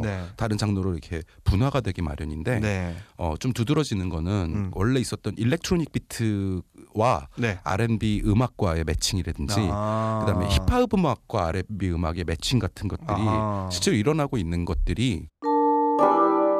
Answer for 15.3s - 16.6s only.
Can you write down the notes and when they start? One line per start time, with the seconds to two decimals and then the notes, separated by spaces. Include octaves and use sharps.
15.42 D4 A#4 A5
15.99 G3 D4 D5 G#5
16.11 E4